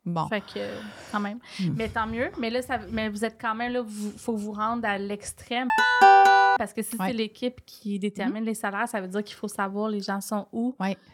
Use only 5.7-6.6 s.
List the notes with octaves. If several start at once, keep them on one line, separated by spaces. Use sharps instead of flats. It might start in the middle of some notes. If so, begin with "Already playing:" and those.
Already playing: A5
B4
G4
B4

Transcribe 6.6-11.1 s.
parce que si Ouais. c'est l'équipe qui détermine les salaires, ça veut dire qu'il faut savoir les gens sont où, Ouais.